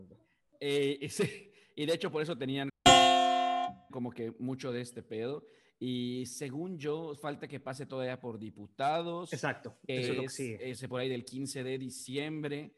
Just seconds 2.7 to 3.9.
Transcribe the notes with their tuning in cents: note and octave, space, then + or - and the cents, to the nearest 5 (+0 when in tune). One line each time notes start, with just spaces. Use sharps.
C4 +0 F4 +45 F5 -45